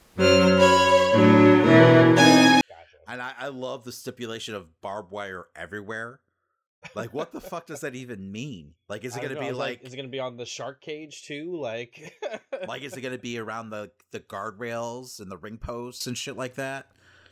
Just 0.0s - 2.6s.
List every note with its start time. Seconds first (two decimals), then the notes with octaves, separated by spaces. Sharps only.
0.18 F#2 F#3 C5 F6
0.58 C#5 B5
1.14 A2 F#3 D4
1.63 B2 E3 A#4
2.17 C4 D#4 G#5 G#6